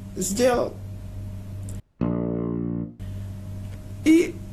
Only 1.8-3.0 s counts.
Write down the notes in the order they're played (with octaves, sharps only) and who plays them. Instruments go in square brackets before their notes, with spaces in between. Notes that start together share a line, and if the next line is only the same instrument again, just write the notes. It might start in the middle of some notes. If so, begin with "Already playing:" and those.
[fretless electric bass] A#1